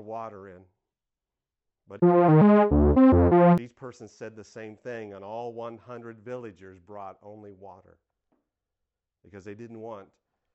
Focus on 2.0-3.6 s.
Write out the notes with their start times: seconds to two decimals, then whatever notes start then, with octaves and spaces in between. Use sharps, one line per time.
2.02 F3
2.28 D#3
2.41 G#3
2.71 D2
2.96 C4
3.12 F2
3.31 F3